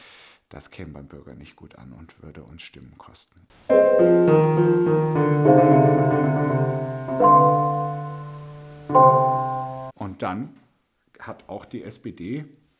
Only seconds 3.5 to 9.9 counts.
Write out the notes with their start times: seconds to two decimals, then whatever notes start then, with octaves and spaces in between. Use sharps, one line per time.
3.69 C4 G#4 B4 D#5
3.99 F3
4.28 D#3
4.57 F3
4.86 D#3
5.15 D3
5.45 C3 D#4 G#4 C5 F5
5.58 D3
5.71 C3
5.84 D3
5.98 C3
6.10 D3
6.24 C3
6.36 D3
6.50 C3
7.08 C3
7.20 D3 B4 F5 C6
8.89 D3
8.95 C3 C5 G5 C6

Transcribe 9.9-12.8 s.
Und dann hat auch die SPD